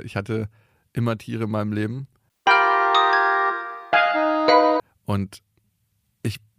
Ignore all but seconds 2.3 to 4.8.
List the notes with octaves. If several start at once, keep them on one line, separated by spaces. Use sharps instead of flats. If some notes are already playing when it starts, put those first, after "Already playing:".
F4 G4 A#4 G5 B5 F6
D6 D#6
G#6
D#5 F5 G#5 F#6
D#4
B4 D#5 F5 B5